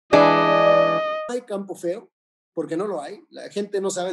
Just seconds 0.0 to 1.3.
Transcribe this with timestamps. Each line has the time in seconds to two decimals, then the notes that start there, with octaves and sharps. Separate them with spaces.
0.13 E3 G#3 D4 D5 D#5